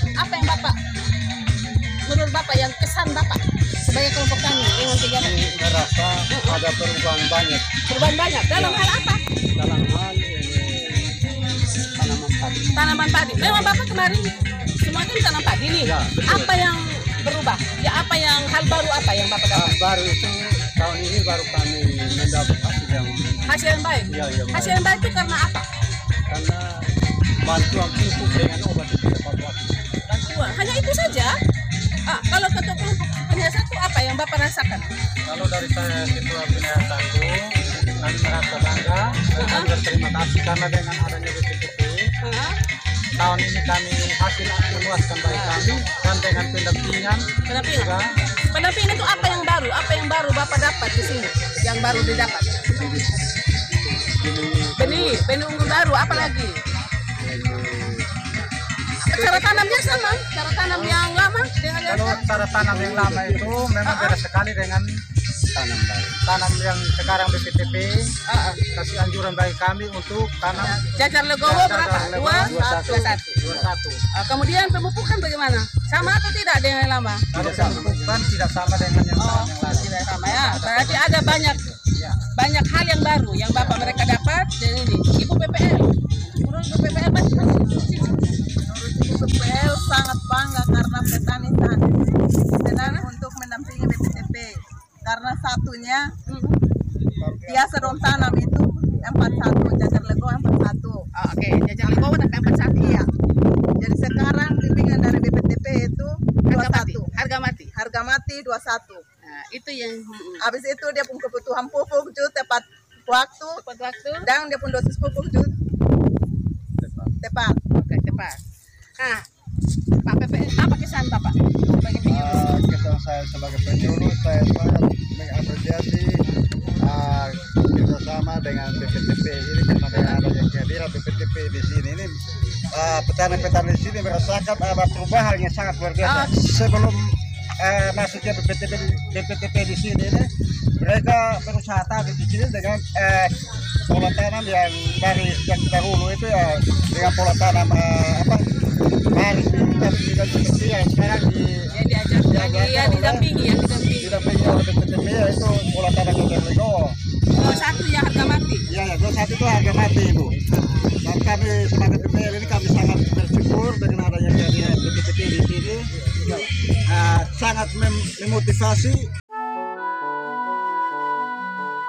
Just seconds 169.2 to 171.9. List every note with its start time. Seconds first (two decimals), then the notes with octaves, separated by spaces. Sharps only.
169.31 B3 A4 A5
169.54 F#3
169.76 E4 B4 B5
169.99 D3
170.22 B3
170.44 F#3
170.66 E4
170.88 D3
171.11 B3
171.33 F#3
171.56 D3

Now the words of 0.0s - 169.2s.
apa yang Bapak menurut Bapak yang kesan Bapak sebagai kelompok tani dengan kegiatan ini? merasa ada perubahan banyak Perubahan banyak dalam hal apa? dalam hal padi. tanaman padi. Memang Bapak kemarin semua kan tanam padi nih. Ya, betul. apa yang berubah? Ya apa yang hal baru apa yang Bapak dapat? baru itu tahun ini baru kami mendapat hasil yang Hasil yang baik. Ya, yang Hasil baik. yang baik itu karena apa? karena bantuan pupuk dengan obat itu waktu. Bantuan. Hanya itu saja. Ah, kalau ketua kelompok penyiasat itu apa yang Bapak rasakan? Kalau dari saya ketua penyiar satu, kami merasa bangga dan berterima kasih karena dengan adanya BPTP Tahun ini kami hasil memuaskan bagi kami dan dengan pendampingan Pendampingan. juga Pendampingan itu apa yang baru? Apa yang baru Bapak dapat di sini? Yang baru didapat? Benih, benih unggul baru. Apa lagi? Cara tanamnya sama? Cara tanam yang lama dengan yang Kalau cara tanam yang lama itu memang beda sekali dengan tanam baru. Tanam yang sekarang BPTP Ah, ah. kasih anjuran bagi kami untuk tanam Jajar legowo berapa? Dua, satu, dua satu. Ah, kemudian pemupukan bagaimana? Sama atau tidak dengan yang lama? Kalau pemupukan tidak sama dengan yang Oh, lain. tidak sama ya. Berarti ada banyak Ya. banyak hal yang baru yang bapak mereka dapat dan ini biasa dong tanam itu 41 jajar lego 41 Oh, Oke, jajar legowo sampai empat satu. iya jadi sekarang bimbingan dari BPTP itu Harga mati. 21 Harga mati. harga mati 21 Nah, itu yang mm, habis itu dia pun kebutuhan pupuk juga tepat waktu tepat waktu. dan dia pun dosis pupuk juga tepat Oke, tepat. Nah, Pak PPL, apa kesan Bapak? Ah, kesan saya sebagai penyuluh kerjasama dengan BPTP ini karena dengan adanya kehadiran BPTP di sini. Ini ah, petani-petani di sini merasakan ada perubahan yang sangat luar biasa. Ah. sebelum eh, masuknya BPTP di- BPTP di sini ini mereka berusaha tadi di sini dengan eh, pola tanam yang dari sejak dahulu itu ya dengan pola tanam eh, apa harus kita seperti yang sekarang di Yang diajar, yang, di- yang memotivasi